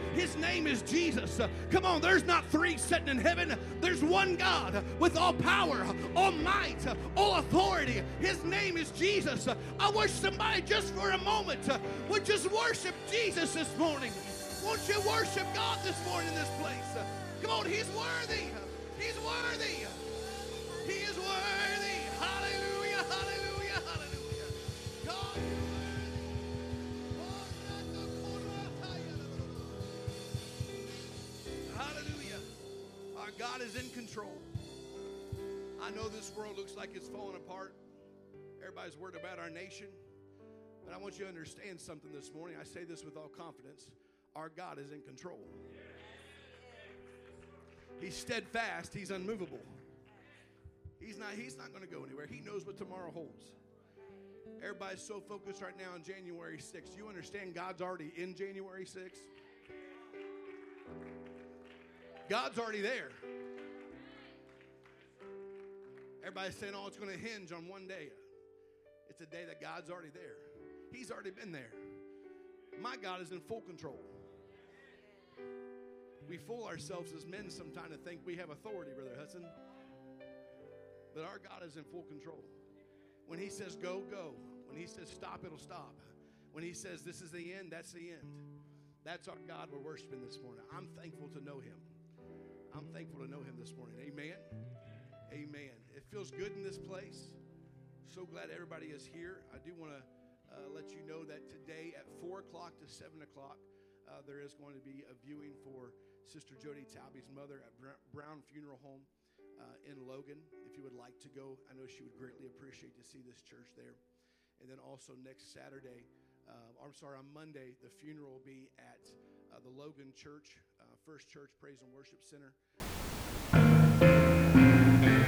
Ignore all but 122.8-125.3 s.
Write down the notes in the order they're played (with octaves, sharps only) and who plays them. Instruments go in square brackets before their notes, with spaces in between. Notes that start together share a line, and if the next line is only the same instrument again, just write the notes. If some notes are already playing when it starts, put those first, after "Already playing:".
[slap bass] G#1 D3 A#3
[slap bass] E2 C#3 [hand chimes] C5
[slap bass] A#1 F#2 C#3 [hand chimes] C4
[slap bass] A2 C3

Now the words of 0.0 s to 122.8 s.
His name is Jesus. Come on, there's not three sitting in heaven. There's one God with all power, all might, all authority. His name is Jesus. I wish somebody just for a moment would just worship Jesus this morning. Won't you worship God this morning in this place? Come on, He's worthy. He's worthy. He is worthy. Hallelujah, hallelujah, hallelujah. God is worthy. Hallelujah. Our God is in control. I know this world looks like it's falling apart. Everybody's worried about our nation. But I want you to understand something this morning. I say this with all confidence. Our God is in control. He's steadfast, he's unmovable. He's not he's not going to go anywhere. He knows what tomorrow holds. Everybody's so focused right now on January 6th. You understand God's already in January 6th? God's already there. Everybody's saying, oh, it's going to hinge on one day. It's a day that God's already there. He's already been there. My God is in full control. We fool ourselves as men sometimes to think we have authority, Brother Hudson. But our God is in full control. When He says go, go. When He says stop, it'll stop. When He says this is the end, that's the end. That's our God we're worshiping this morning. I'm thankful to know Him. I'm thankful to know Him this morning. Amen. Amen. It feels good in this place. So glad everybody is here. I do want to uh, let you know that today at 4 o'clock to 7 o'clock, uh, there is going to be a viewing for Sister Jody Talby's mother at Brown Funeral Home uh, in Logan. If you would like to go, I know she would greatly appreciate to see this church there. And then also next Saturday, uh, I'm sorry, on Monday, the funeral will be at uh, the Logan Church, uh, First Church Praise and Worship Center,